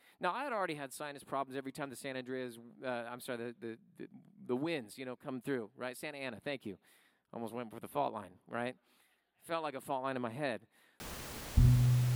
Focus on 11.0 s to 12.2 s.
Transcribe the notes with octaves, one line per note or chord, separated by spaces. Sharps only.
B2